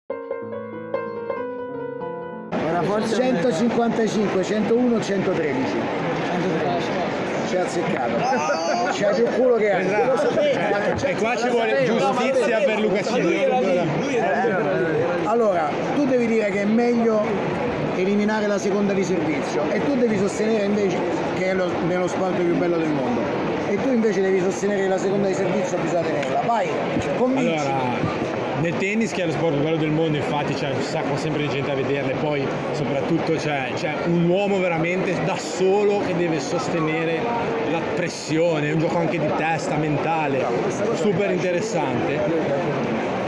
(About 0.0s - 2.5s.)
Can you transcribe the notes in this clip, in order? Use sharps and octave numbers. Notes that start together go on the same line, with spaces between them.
C#4 A#4 C5
A#4 C5
A2
B4 C#5
E3 B4
A#4 C5
G#3
A#4
C5
C4 B4
B4
C#3
A#4
B4
F3 B4
B4
A3